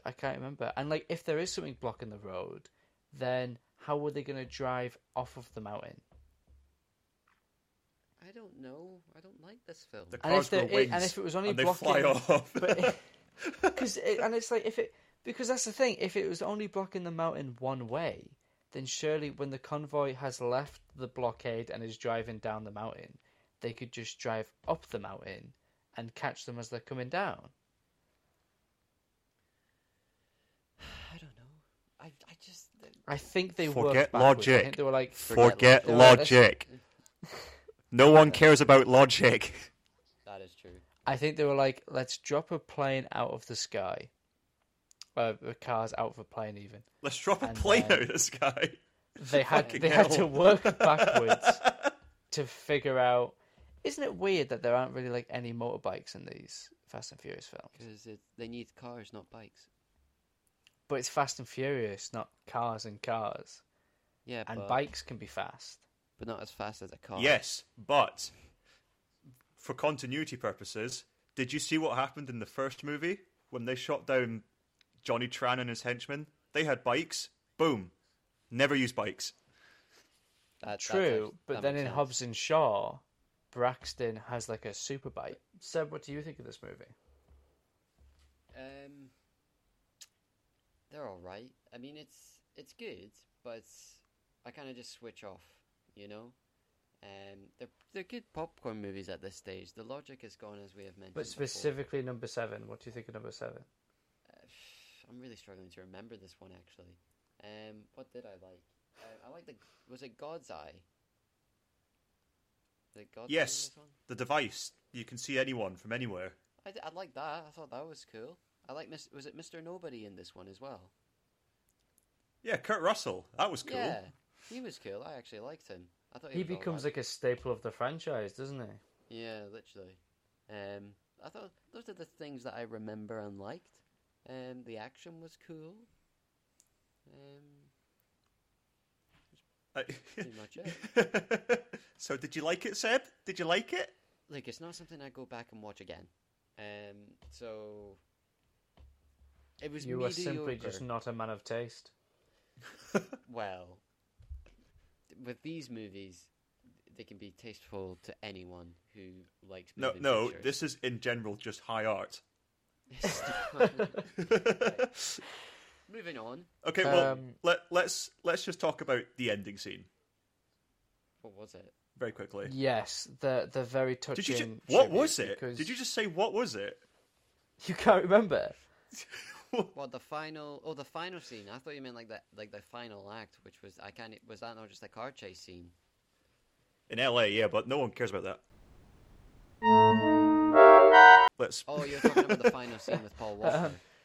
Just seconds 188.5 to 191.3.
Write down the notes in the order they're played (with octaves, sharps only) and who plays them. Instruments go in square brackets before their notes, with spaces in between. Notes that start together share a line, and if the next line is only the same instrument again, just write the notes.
[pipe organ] A2 A3 A#5
D#4
G4 A#4 C#5 E5 F5
F#5 A#5 B5 G6